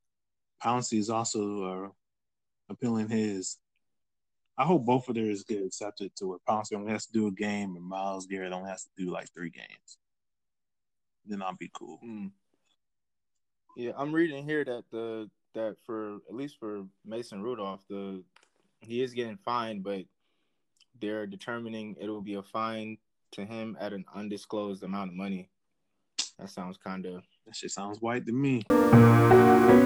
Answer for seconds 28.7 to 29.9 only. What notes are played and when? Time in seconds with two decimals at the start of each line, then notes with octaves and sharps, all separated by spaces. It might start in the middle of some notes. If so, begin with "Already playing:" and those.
Already playing: A#3 B3 D4
28.93 A#2
29.31 F#4
29.68 B3 C#4